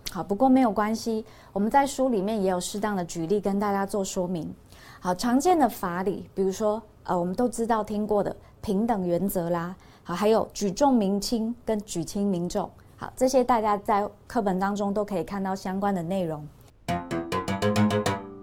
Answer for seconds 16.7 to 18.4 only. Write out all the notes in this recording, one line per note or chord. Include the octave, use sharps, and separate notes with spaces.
F2
E2
F#2
G2
G#2
G#2
G#2
G2